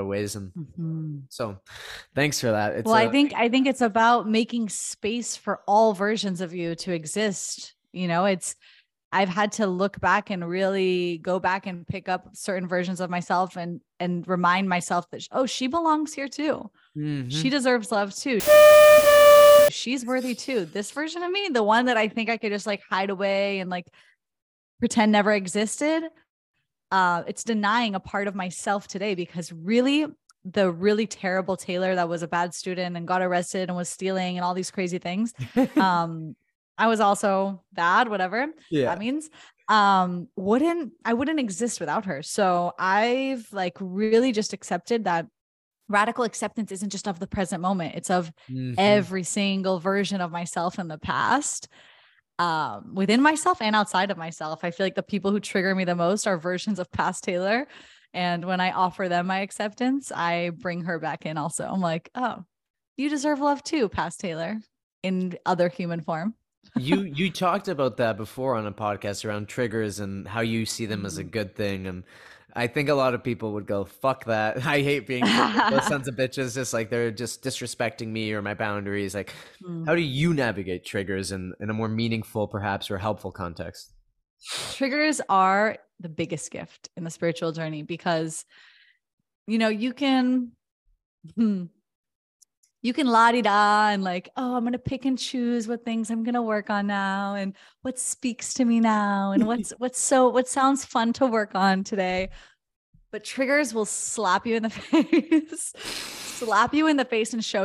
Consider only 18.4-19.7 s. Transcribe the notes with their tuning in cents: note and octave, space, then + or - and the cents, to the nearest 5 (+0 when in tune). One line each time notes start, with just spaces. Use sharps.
D5 +40
D5 -10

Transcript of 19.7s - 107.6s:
She's worthy too. This version of me, the one that I think I could just like hide away and like pretend never existed, uh it's denying a part of myself today because really the really terrible Taylor that was a bad student and got arrested and was stealing and all these crazy things. um I was also bad, whatever yeah. that means um wouldn't i wouldn't exist without her. So i've like really just accepted that radical acceptance isn't just of the present moment. It's of mm-hmm. every single version of myself in the past um within myself and outside of myself. I feel like the people who trigger me the most are versions of past taylor. And when i offer them my acceptance i bring her back in also. I'm like oh you deserve love too past taylor in other human form you you talked about that before on a podcast around triggers and how you see them as a mm-hmm. good thing and I think a lot of people would go, fuck that. I hate being those sons of bitches. Just like they're just disrespecting me or my boundaries. Like, mm. how do you navigate triggers in, in a more meaningful, perhaps, or helpful context? Triggers are the biggest gift in the spiritual journey because, you know, you can, hmm, you can la di da and like, oh, I'm gonna pick and choose what things I'm gonna work on now and what speaks to me now and what's what's so what sounds fun to work on today. But triggers will slap you in the face, slap you in the face and show